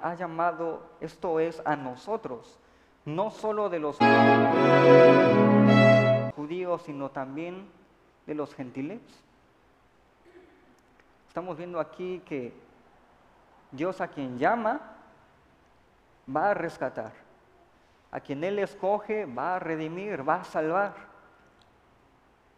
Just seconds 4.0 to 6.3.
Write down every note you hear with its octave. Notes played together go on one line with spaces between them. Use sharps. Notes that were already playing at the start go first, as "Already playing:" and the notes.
Already playing: A#2 A#3 C#4 E4 G#4
C#3 F#3 B3 E4 B4
B2 G#3 C#4
E5